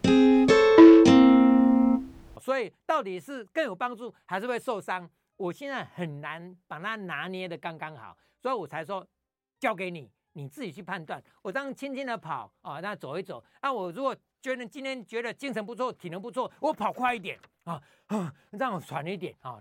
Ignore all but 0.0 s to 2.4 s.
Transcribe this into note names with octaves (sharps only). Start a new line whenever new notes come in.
C4 G#4
A4 C5 C#5
E4
A#3 C4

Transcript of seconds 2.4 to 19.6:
所以到底是更有帮助还是会受伤？我现在很难把它拿捏的刚刚好，所以我才说交给你，你自己去判断。我这样轻轻的跑啊，那走一走。那我如果觉得今天觉得精神不错，体能不错，我跑快一点啊啊， 这样喘一点啊。